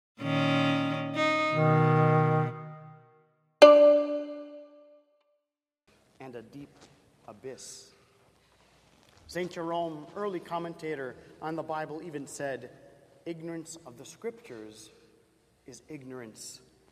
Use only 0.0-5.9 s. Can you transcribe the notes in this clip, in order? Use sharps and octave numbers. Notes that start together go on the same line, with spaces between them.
A#2 D#3 C#4
D#4
B2 D#3
D4 D5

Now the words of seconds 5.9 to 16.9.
and a deep abyss. St. Jerome, early commentator on the Bible, even said, Ignorance of the Scriptures is ignorance